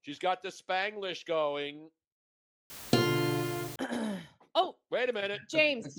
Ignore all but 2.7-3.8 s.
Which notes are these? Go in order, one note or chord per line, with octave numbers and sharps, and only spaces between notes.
B2 D3 F4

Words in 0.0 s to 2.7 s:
She's got the Spanglish going.